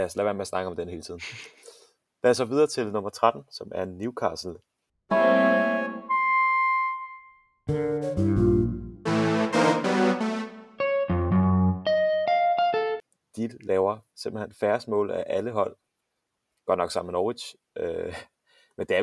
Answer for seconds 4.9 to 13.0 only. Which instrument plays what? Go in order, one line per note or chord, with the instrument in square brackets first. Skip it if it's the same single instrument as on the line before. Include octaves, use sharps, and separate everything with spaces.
[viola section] G3 A#3 C4 [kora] A3 E4 [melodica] C#5 G#5 [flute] E5
[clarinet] C6
[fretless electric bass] D3 [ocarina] A#4
[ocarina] C#5
[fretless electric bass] G2 [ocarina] E4
[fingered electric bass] A#1 [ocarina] F4
[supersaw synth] A2 E3 A3
D3 E3 A#3 D#4 A#4 C5
F#3 G3 B3
A3
[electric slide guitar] C#5
F2
F#2
D#5
F5
F5
A4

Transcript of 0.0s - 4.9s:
os lade være med at snakke om den hele tiden. Lad os så videre til nummer 13, som er Newcastle.